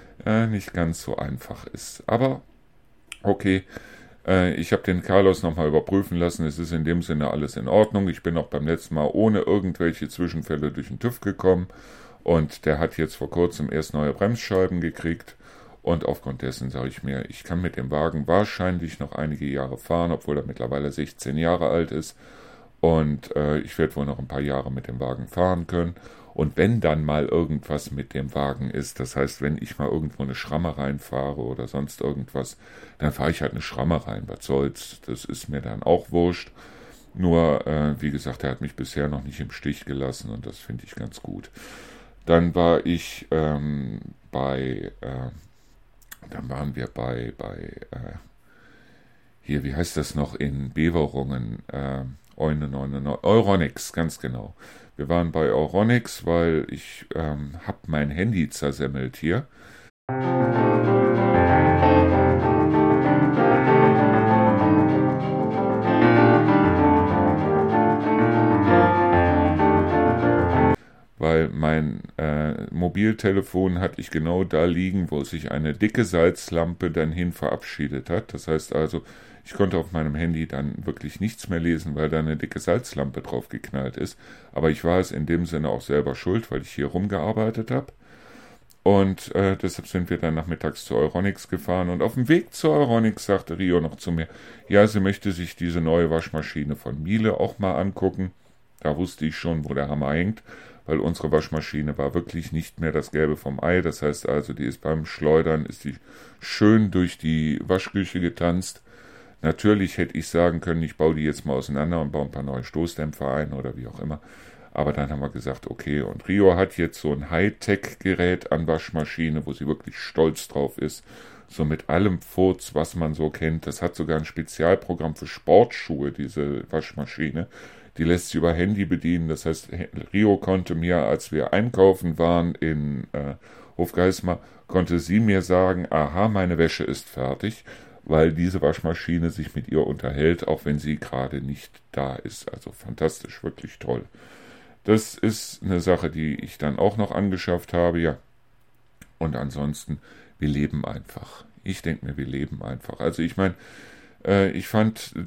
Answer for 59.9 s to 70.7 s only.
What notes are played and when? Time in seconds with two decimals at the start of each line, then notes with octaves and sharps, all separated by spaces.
60.09 C3
60.24 F3 C4
60.40 A#2
60.56 A3 C4 D#4 G4
60.71 A#2
60.87 G3 C4 G4
61.02 A#2
61.18 G3 C4
61.34 F2
61.49 C3 D#3
61.65 F2
61.80 D3 A3 C4 D#4
61.96 F2
62.12 C3 G3 C4
62.27 A#2
62.42 A3 D#4 G4
62.58 D#3
62.74 A3 D#4 G4
62.90 C3
63.04 D#3 G3 D4
63.20 D3
63.36 F3 A#3 D#4 G4
63.51 C3
63.67 D#3 A3 D#4 G4
63.83 A2
63.99 G3 D4
64.13 A2
64.29 F3 A3 C4
64.46 G2
64.61 D#3 A3 D#4
64.77 C3
64.92 D#3 G3 C4 G4
65.08 D#3
65.23 G3 C4
65.39 A2
65.54 G3 C4
65.70 A2
65.85 F3 C4 D#4
66.02 A#2
66.16 A3 D4 G4
66.33 D#3
66.48 G3 D4 G4
66.63 F2
66.79 D3
66.84 A3
66.94 G2
67.10 D3 A3 C4 F4
67.25 D#3
67.41 G3 A#3 D#4 G4
67.56 A2
67.72 A3 D4 F4
67.87 D3
68.03 A3 D#4
68.18 A#2
68.34 A3 D#4
68.50 G2
68.66 F3 A#3 F4
68.81 F3
68.98 C4 F4
69.13 F2
69.28 D3 A3
69.43 D#3
69.59 A3 D4 G4
69.74 F2
69.90 D3 A3 D4 F4
70.05 A#2
70.22 F3 A#3 D4 F4
70.37 F2
70.53 C3 D#3 A3